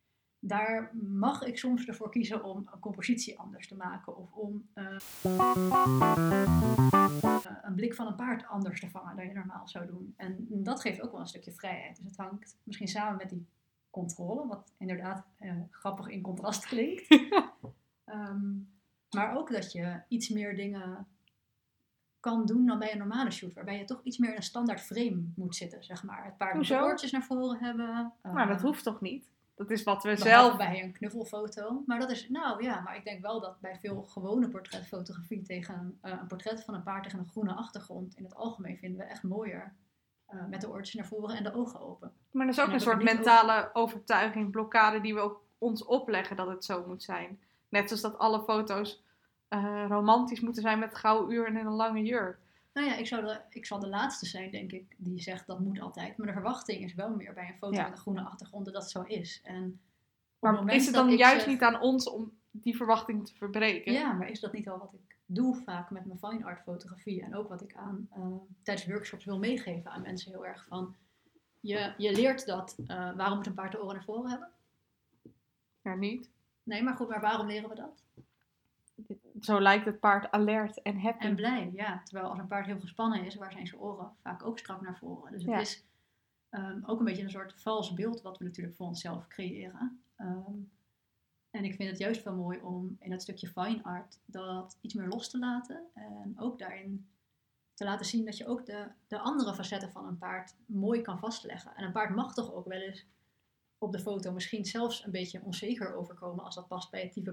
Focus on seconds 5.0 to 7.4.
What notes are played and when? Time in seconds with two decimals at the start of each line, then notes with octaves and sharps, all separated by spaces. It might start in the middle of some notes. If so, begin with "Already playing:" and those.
5.25 F#3
5.39 B3 F#4
5.56 F#3
5.71 C4 F#4
5.86 C3
6.01 E3 A3 D4 F#4
6.17 E3
6.31 G3 C4
6.47 E2
6.62 B2 A3
6.78 C3
6.93 G3 D4 G4 D5
7.08 D3
7.23 A3 D4 F#4 B4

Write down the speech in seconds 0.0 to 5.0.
daar mag ik soms ervoor kiezen om een compositie anders te maken of om eh,